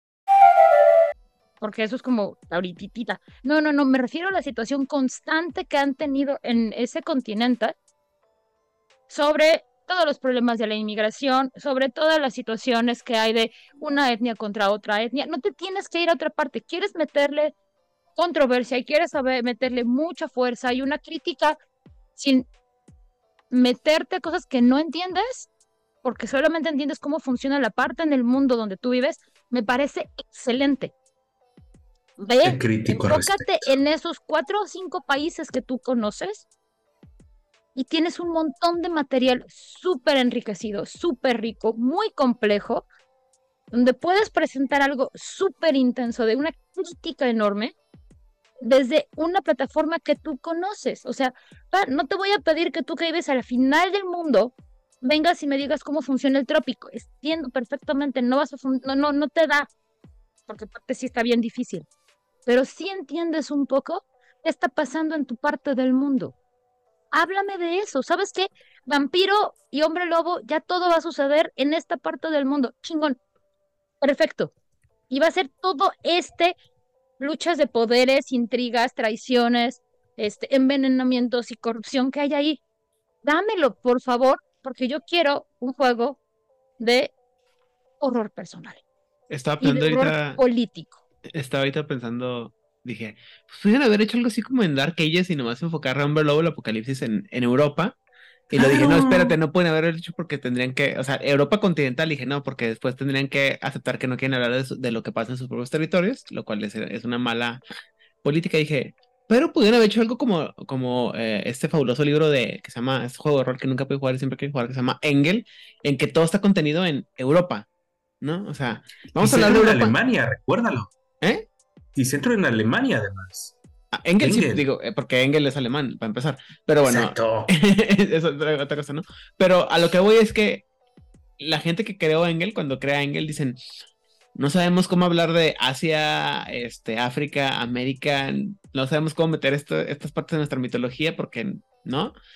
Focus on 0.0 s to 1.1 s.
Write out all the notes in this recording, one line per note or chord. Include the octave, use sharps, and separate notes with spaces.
G5
F5
E5
D5
E5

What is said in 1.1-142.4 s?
porque eso es como ahorita. No, no, no, me refiero a la situación constante que han tenido en ese continente sobre todos los problemas de la inmigración, sobre todas las situaciones que hay de una etnia contra otra etnia. No te tienes que ir a otra parte, quieres meterle controversia y quieres saber meterle mucha fuerza y una crítica sin meterte cosas que no entiendes, porque solamente entiendes cómo funciona la parte en el mundo donde tú vives, me parece excelente. Ve, enfócate en esos cuatro o cinco países que tú conoces y tienes un montón de material súper enriquecido, súper rico, muy complejo, donde puedes presentar algo súper intenso, de una crítica enorme, desde una plataforma que tú conoces. O sea, no te voy a pedir que tú que vives al final del mundo vengas y me digas cómo funciona el trópico. Entiendo perfectamente, no vas a no, no, no te da, porque aparte sí está bien difícil. Pero sí entiendes un poco qué está pasando en tu parte del mundo. Háblame de eso. ¿Sabes qué? Vampiro y hombre lobo, ya todo va a suceder en esta parte del mundo. Chingón. Perfecto. Y va a ser todo este luchas de poderes, intrigas, traiciones, este, envenenamientos y corrupción que hay ahí. Dámelo, por favor, porque yo quiero un juego de horror personal Estaba y de pensando horror ahorita, político. estaba ahorita pensando, dije, pues pudieran haber hecho algo así como en Dark Ages y nomás enfocar a Lobo el apocalipsis en, en Europa. Y lo dije, no, Claro. espérate, no pueden haber hecho porque tendrían que, o sea, Europa continental, dije, no, porque después tendrían que aceptar que no quieren hablar de, su- de lo que pasa en sus propios territorios, lo cual es, es una mala política. Dije, pero pudieran haber hecho algo como, como eh, este fabuloso libro de que se llama, este juego de rol que nunca pude jugar y siempre quiero jugar, que se llama Engel, en que todo está contenido en Europa, ¿no? O sea, vamos a hablar de Europa. Alemania, recuérdalo. ¿Eh? Y centro en Alemania, además. Ah, Engel, sí, Engel. digo, eh, porque Engel es alemán, para empezar. Pero bueno, Exacto. es otra, cosa, ¿no? Pero a lo que voy es que la gente que creó Engel, cuando crea Engel, dicen, no sabemos cómo hablar de Asia, este, África, América, no sabemos cómo meter esto- estas partes de nuestra mitología, porque, ¿no?